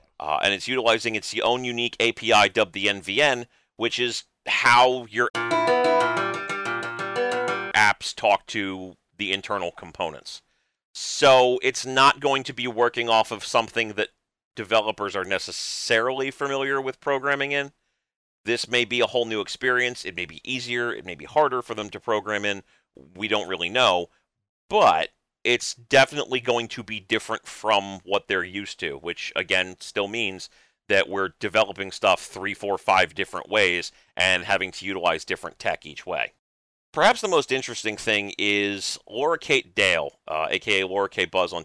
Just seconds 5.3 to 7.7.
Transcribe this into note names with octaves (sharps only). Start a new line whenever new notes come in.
A#2
E4
B3
E4
A#2
G3
G3
G3
A#2
A#2
G3
B3
A#2
G3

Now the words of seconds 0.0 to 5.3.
uh, and it's utilizing its own unique API dubbed the NVN, which is how your